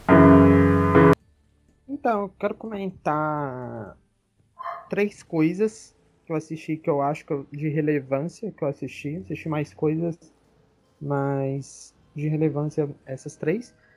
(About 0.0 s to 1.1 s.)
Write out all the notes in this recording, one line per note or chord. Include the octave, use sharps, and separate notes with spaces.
F#2 C#3 E3
C#3 E3